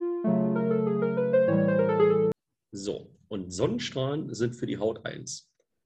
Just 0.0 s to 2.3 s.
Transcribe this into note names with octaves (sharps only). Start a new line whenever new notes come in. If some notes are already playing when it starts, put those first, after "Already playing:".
Already playing: F4
C#3 F#3 A3
A#4
A4
G#4
A#4
B4
C5
A2 E3 G3 C#5
C#5
C5
A#4
A4
G#4
A4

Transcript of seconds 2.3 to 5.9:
So, und Sonnenstrahlen sind für die Haut eins.